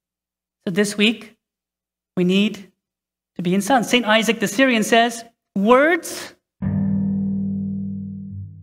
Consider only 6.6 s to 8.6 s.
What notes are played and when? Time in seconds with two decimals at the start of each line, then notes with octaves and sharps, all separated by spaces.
6.62 G2 D#3 G3